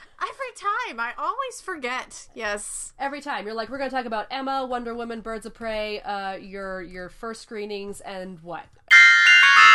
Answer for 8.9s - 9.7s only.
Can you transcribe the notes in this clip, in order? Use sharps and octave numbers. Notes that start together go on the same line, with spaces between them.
F6 G6 A6 A#6 C7 G7
F#6 C7 F7
C#6 G6 G#6 C#7 F7
D#6 E6 A6 E7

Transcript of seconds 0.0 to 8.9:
every time i always forget yes Every time you're like, we're going to talk about Emma, Wonder Woman, Birds of Prey, uh, your your first screenings, and what